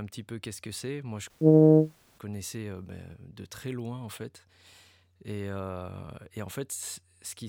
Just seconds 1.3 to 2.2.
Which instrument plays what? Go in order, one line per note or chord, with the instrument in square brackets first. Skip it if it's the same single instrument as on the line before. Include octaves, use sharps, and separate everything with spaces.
[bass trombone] D#3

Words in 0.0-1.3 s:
un petit peu qu'est-ce que c'est. Moi, je